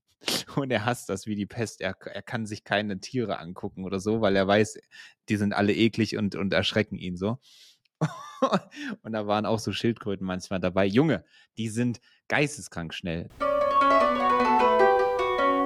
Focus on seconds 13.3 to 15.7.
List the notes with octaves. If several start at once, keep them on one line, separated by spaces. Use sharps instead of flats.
C#4 D5
C#4
C#5
C#4
E5
B3 D5
F#4 C#5
B4
B3 A4
A3 B4
G4
G4
F#4
C#4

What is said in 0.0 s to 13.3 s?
und er hasst das wie die Pest. Er, er kann sich keine Tiere angucken oder so, weil er weiß, die sind alle eklig und, und erschrecken ihn so. Und da waren auch so Schildkröten manchmal dabei. Junge, die sind geisteskrank schnell.